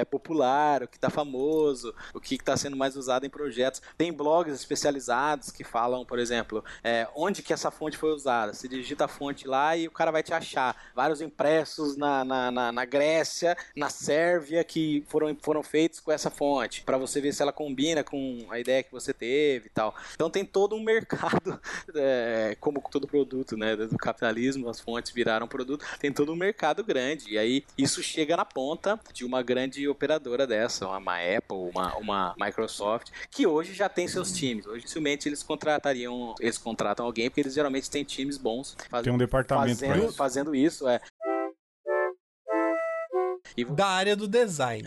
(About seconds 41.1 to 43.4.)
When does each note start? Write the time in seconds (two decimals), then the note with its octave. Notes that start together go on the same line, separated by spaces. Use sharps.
41.23 E4 G4 C5 E5
41.86 F#4 A4 C5 D5
42.48 E4 A4 C5 E5
43.10 F#4 C5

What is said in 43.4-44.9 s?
e, Da área do design.